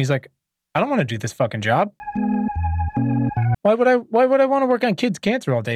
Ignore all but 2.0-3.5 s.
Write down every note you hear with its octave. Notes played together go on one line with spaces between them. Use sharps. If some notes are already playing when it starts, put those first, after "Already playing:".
Already playing: G#5
G#3 B3
E2
B2 A#3 C#4
A#2 F#5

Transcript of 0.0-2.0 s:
He's like, I don't want to do this fucking job.